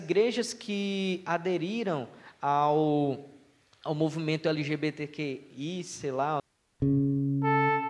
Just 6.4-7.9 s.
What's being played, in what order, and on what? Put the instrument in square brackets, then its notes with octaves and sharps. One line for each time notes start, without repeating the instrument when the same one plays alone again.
[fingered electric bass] C#3
[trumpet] A4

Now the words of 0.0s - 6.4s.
igrejas que aderiram ao, ao movimento LGBTQI, sei lá